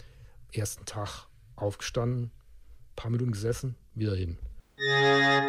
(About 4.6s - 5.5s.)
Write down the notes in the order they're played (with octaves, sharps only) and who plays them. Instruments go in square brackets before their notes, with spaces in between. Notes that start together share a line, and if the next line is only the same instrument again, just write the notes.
[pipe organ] C#3 G#4 A6 A#6